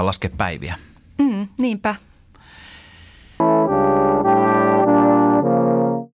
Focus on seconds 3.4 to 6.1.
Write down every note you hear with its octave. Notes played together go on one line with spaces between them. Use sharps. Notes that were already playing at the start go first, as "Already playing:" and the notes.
Already playing: E3 A3 C#4 E4 A4
C#2 C#3 G3 D4 G4
A2 G3 D4 G4
A#2 G3 D4
C#3 F3 A#3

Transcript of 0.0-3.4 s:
laskea päiviä. Mm, niinpä.